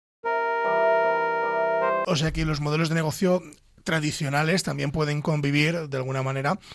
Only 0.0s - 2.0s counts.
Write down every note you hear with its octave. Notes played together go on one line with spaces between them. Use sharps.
C3 A#4
E3 G3
C3
E3 G3
G3 C5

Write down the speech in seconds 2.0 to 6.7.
O sea que los modelos de negocio tradicionales también pueden convivir de alguna manera